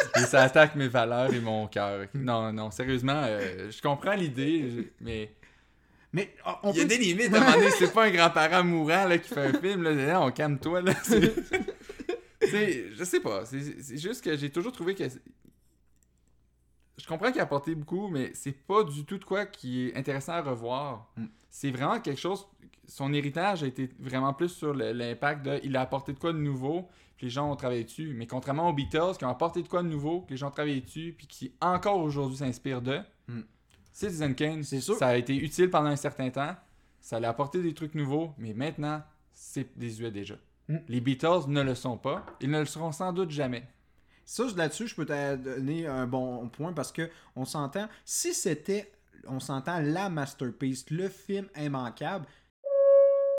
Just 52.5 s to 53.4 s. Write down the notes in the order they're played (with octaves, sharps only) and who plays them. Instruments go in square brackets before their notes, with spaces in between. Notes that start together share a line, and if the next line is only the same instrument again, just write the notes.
[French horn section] C#5